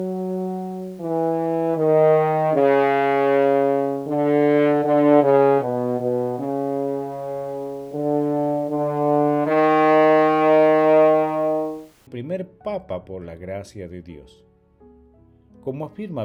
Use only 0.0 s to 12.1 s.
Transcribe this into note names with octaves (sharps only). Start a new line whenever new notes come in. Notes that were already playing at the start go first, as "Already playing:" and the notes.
Already playing: F#3
E3
D#3
C#3
D3
D3
C#3
B2
B2
C#3
D3
D3
D#3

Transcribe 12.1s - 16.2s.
primer papa por la gracia de Dios. Como afirma